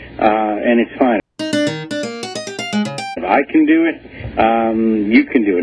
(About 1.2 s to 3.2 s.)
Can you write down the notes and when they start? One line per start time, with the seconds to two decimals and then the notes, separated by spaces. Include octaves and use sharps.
1.39 D#4
1.53 D4
1.67 D#3
1.91 D4
2.03 A#3
2.23 F#4
2.35 D#5
2.47 G4
2.59 F5
2.73 G#3
2.85 C#3
2.98 G5